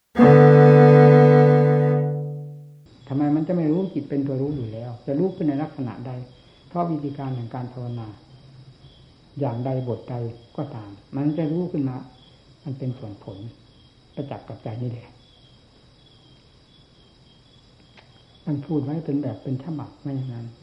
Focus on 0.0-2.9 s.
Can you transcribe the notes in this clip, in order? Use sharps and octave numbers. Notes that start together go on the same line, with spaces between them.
D3 B3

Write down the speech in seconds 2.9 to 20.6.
ทำไมมันจะไม่รู้จิตเป็นตัวรู้อยู่แล้ว จะรู้ขึ้นในลักษณะใดเพราะวิธีการแห่งการภาวนาอย่างใดบทใดก็ตาม มันจะรู้ขึ้นมามันเป็นส่วนผลประจักษ์กับใจนี่แหละมันพูดไว้เป็นแบบเป็นฉบับไม่อย่างนั้น